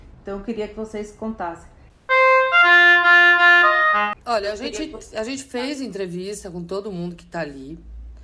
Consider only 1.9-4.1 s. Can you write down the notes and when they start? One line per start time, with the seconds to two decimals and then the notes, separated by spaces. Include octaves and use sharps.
2.10 C5
2.52 F5
2.64 F4
3.03 F4
3.38 F4
3.63 D#5
3.94 G#3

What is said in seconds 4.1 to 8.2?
Olha, a gente, a gente fez entrevista com todo mundo que está ali,